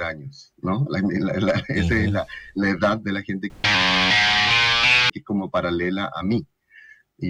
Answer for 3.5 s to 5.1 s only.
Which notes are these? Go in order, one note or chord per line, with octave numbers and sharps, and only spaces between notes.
G#2
F#2
G#2
A#2
B2